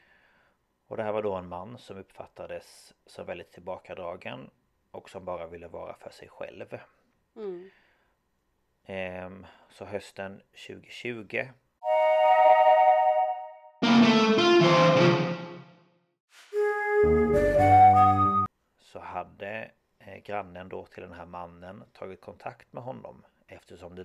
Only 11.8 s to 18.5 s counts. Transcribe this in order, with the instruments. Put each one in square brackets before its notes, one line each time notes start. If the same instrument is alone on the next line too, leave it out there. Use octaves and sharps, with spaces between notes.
[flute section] D#5 F#5 A#5
[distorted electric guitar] A#3 E4
A3
F4
E3 C5
C#3 F3
[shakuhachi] G#4
[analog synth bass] D#2
[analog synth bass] G1 [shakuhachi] D5
[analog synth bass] G2 [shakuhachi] F#5
[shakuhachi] D#6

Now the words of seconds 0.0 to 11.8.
Och det här var då en man som uppfattades som väldigt tillbakadragen och som bara ville vara för sig själv. Mm. Ehm, Så hösten 2020